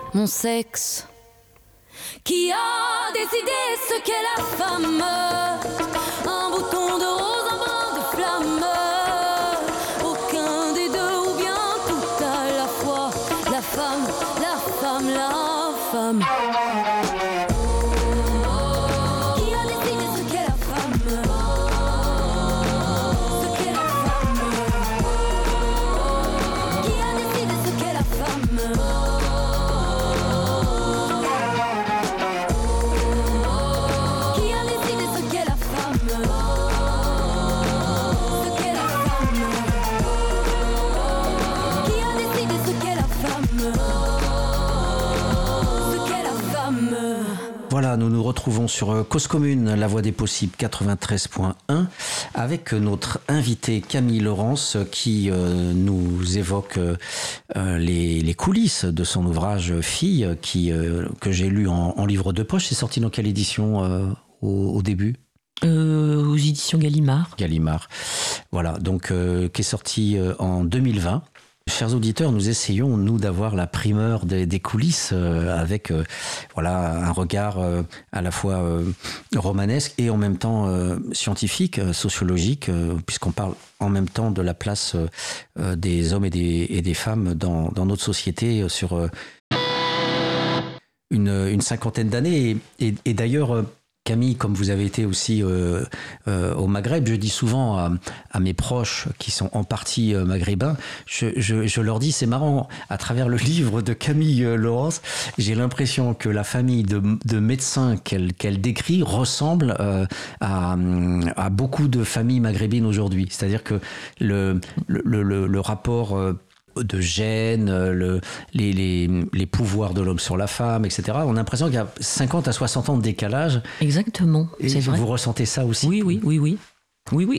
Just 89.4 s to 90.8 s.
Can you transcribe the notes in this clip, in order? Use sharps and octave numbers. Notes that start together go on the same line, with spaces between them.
C2 B4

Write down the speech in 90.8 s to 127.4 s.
une, cinquantaine d'années. Et, d'ailleurs, Camille, comme vous avez été aussi euh, euh, au Maghreb, je dis souvent à, mes proches qui sont en partie euh, maghrébins, je, leur dis, c'est marrant, à travers le livre de Camille Laurence, j'ai l'impression que la famille de, de médecins qu'elle décrit ressemble à, beaucoup de familles maghrébines aujourd'hui. C'est-à-dire que le rapport... de gènes, euh, le, les, les, les pouvoirs de l'homme sur la femme, etc. On a l'impression qu'il y a 50 à 60 ans de décalage. Exactement, Et vrai. vous ressentez ça aussi Oui, oui, oui, oui. Oui, oui.